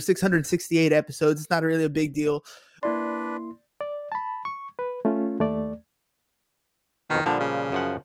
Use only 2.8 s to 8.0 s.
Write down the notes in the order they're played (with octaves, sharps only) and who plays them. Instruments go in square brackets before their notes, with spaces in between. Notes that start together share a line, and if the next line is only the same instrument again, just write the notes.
[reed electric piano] A#3 E4 C6 [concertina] D4 B4 [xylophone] D5
[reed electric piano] D5
A5 B5
C#6
B4
A3 C#4 F4
D#2 A3 D5
[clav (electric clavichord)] F2 B2 [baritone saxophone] D#3
[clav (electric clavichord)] A#2 F3 G3 [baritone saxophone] D3
[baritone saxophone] C#3
[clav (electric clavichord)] F#2 F3 F#5